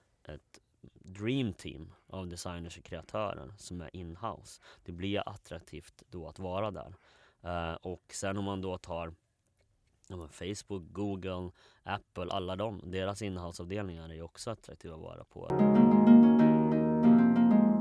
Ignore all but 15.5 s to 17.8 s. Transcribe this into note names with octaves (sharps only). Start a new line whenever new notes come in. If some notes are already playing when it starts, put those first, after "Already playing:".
Already playing: D#2 C#3 F3 D#4 F#4
G#3
G#2 D#3 A#3
G#3
A#3
C#4
D#2 D#3 D#4
D#4
F2 C3 F3 A#3
C4
A#3
G#3